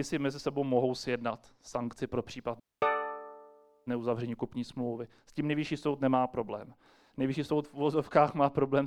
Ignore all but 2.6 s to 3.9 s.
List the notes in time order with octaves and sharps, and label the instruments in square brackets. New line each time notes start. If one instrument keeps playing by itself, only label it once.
[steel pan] A4 D5 F#5 D#6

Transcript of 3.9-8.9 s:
neuzavření kupní smlouvy. S tím nejvyšší soud nemá problém. Nejvyšší soud v uvozovkách má problém